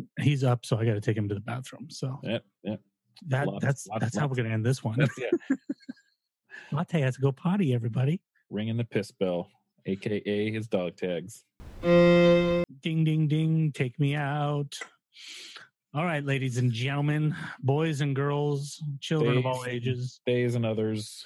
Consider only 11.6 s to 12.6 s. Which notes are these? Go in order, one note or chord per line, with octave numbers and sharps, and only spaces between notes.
F3 C5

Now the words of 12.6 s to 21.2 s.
ding, ding, ding. Take me out. All right, ladies and gentlemen, boys and girls, children of all ages, Days and others,